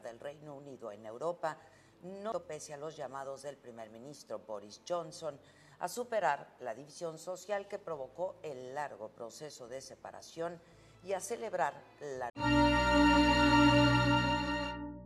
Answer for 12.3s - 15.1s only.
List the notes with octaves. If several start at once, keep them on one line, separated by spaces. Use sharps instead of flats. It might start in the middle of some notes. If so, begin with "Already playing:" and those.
B1 D4 A#5 F6